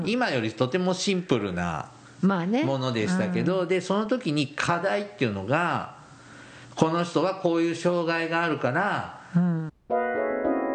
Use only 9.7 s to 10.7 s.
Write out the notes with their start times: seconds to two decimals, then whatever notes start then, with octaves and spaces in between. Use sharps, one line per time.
9.90 A#3 F#4 B4 D#5 F5
10.14 D#4 G#4 A4 C#5 E5
10.31 C4
10.44 C4 C#4 E4 F#4 D#5 F5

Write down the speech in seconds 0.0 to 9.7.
今よりとてもシンプルなまあね。ものでしたけど、でその時に課題っていうのがこの人はこういう障害があるから、うん。